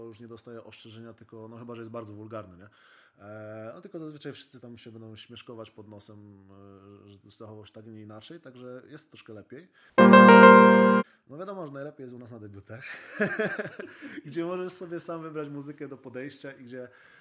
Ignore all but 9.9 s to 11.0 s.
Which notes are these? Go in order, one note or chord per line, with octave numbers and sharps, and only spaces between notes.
A#2 G3 A#3 C5
C5
A#4
C5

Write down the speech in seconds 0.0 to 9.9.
już nie dostaje ostrzeżenia, tylko no chyba, że jest bardzo wulgarny, nie? E, No tylko zazwyczaj wszyscy tam się będą śmieszkować pod nosem, e, że zachował się tak, nie inaczej, także jest troszkę lepiej.